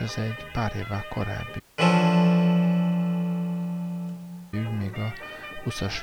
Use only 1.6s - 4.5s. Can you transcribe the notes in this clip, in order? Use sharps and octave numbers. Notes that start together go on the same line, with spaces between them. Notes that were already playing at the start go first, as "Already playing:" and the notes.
D3 E3 F3 C#4 A4